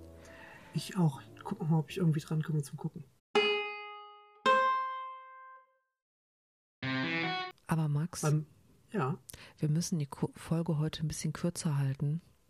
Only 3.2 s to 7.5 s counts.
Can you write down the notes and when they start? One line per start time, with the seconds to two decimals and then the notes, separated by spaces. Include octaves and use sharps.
3.35 G#4
4.46 C5
6.83 C3
7.04 E3
7.23 F#4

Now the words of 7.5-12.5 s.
Aber Max, ähm, ja. wir müssen die Folge heute ein bisschen kürzer halten.